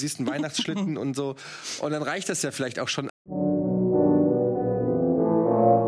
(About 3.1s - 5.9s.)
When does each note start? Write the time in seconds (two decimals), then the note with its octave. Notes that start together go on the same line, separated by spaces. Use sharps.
3.28 G#1 F#2 D3 F#3
3.60 B1 B2 F#3
3.90 G2 D#3 F#3 B3 D4
4.20 B2 G3 B3
4.51 A#1 A#2 F#3 B3
4.82 F2 C3 E3
5.13 A2 E3 A3
5.43 A#2 F3 A3 C#4 F4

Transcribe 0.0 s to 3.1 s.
siehst einen Weihnachtsschlitten und so, und dann reicht das ja vielleicht auch schon.